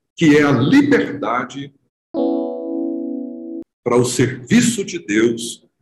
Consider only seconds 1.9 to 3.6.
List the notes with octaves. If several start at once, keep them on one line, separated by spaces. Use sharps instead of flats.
B3 C#4 E4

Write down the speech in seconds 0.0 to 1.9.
que é a liberdade